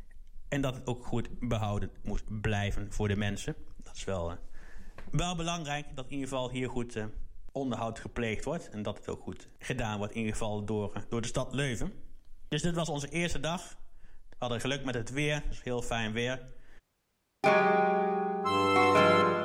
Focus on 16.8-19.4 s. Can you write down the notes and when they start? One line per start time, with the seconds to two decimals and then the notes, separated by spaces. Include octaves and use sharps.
17.44 F#3 G#3 G4
18.45 G2 C6 E6
18.76 F#4
18.95 F3 G3 G#3